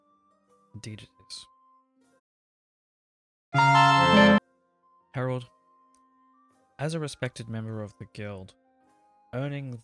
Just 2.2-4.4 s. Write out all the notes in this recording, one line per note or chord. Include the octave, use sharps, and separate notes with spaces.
C#3 F5 A#5
A5 C6 E6
F2 F3
G#3 D5